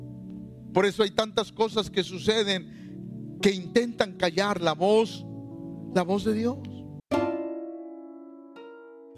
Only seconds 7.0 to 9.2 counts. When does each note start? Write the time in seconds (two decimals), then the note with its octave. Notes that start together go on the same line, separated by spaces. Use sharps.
7.11 C#4 E4 F4 D5 D#5 F5 A5
8.56 A#4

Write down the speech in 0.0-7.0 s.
Por eso hay tantas cosas que suceden que intentan callar la voz, la voz de Dios.